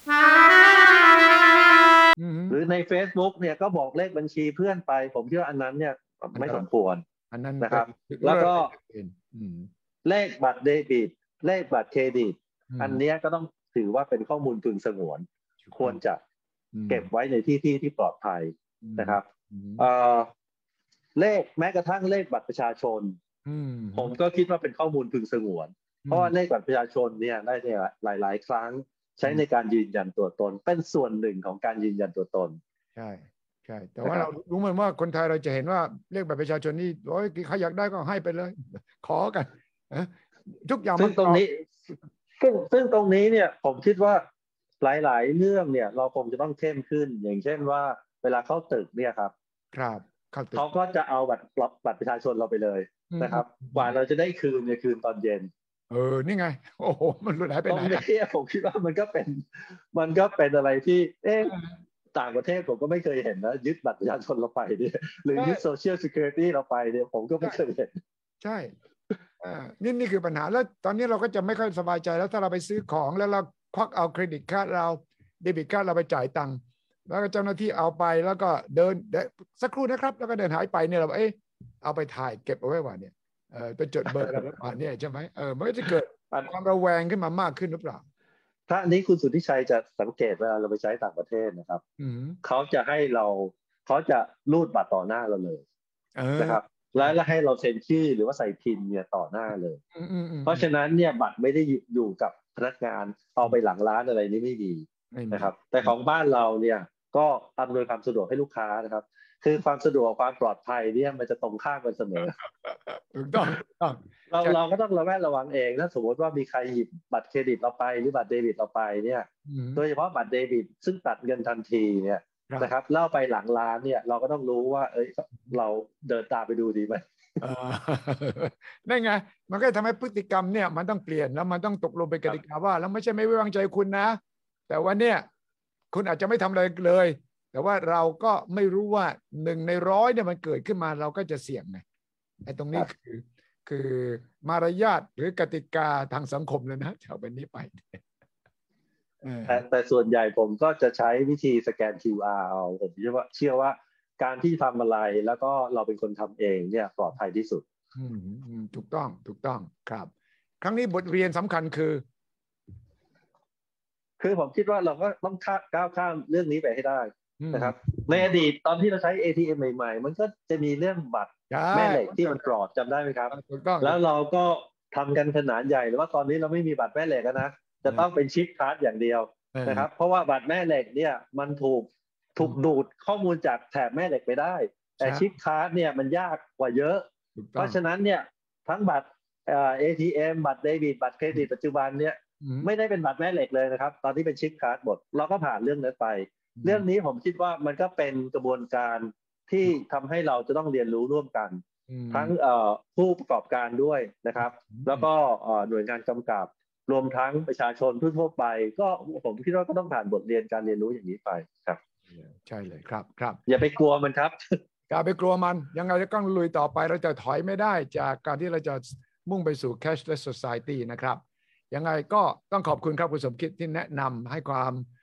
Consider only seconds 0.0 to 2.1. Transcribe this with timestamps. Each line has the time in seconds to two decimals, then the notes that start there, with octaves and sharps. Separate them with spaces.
0.09 D4
0.22 D#4
0.35 E4
0.48 F#4
0.63 G4
0.75 F#4
0.85 F#4
0.89 F4
1.03 E4
1.17 E4
1.29 F4
1.43 E4
1.56 F4
1.70 E4